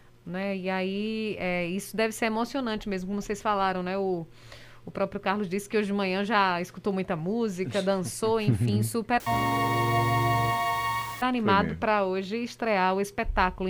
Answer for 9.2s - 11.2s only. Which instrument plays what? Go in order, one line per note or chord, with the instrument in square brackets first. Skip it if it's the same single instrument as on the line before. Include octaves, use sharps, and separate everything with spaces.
[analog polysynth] C#2 A#2 [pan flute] F5 [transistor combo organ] A#5 C#6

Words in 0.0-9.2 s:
né? E aí é, isso deve ser emocionante mesmo, como vocês falaram, né? O, o próprio Carlos disse que hoje de manhã já escutou muita música, dançou, enfim, super